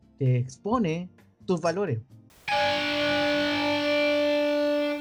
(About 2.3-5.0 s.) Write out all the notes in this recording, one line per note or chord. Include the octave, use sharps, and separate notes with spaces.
D4 G#5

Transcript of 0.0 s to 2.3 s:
te expone tus valores.